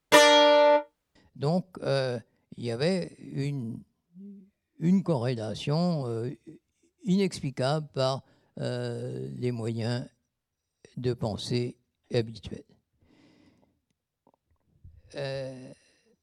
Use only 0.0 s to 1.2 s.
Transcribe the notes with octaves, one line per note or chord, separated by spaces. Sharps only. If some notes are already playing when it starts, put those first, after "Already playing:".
D4 A#4 D5